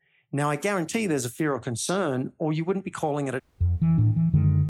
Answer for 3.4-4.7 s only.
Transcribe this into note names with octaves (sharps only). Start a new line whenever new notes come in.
F2
E3
A2 D4
E3
F#2 D3 D#3 G#3